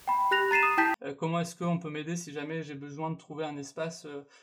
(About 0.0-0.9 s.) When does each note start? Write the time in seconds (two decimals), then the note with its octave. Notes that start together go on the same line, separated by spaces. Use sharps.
0.08 G5 B5
0.31 G4 F#6 A#6 F7
0.51 A#5 A6 C7 D#7 E7
0.63 D#6
0.77 E4 G5 A5 G6 B6